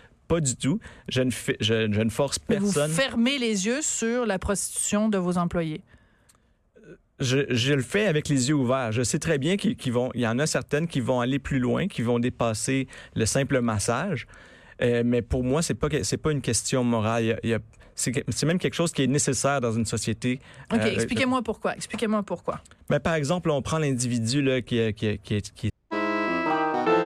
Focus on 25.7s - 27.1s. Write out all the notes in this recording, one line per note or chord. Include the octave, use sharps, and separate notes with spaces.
G#2 E4
F2
D#3 D#4 G4
B2 F#4
E3 F3 A4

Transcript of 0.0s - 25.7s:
pas du tout. Je ne, fais- je, je ne force Mais Vous personne. fermez les yeux sur la prostitution de vos employés. Je, je le fais avec les yeux ouverts. Je sais très bien qu'il qu'il vont, il y en a certaines qui vont aller plus loin, qui vont dépasser le simple massage. Euh, mais pour moi, c'est pas c'est pas une question morale. Il y a- c'est même quelque chose qui est nécessaire dans une société. OK, Euh, expliquez-moi pourquoi. Expliquez-moi pourquoi. ben, par exemple, on prend l'individu là qui, est- qui, est- qui, est, qui est